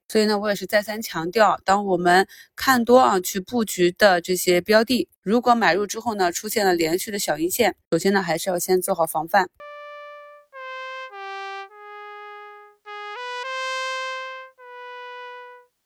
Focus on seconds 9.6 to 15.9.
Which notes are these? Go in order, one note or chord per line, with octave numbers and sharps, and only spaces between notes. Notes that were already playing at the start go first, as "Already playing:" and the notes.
Already playing: D5
C5
G4
G#4
G#4
B4
C5
B4